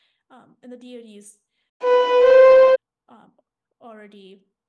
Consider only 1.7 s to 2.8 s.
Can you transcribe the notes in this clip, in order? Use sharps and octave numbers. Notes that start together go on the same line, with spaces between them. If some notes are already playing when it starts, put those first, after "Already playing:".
B4
C5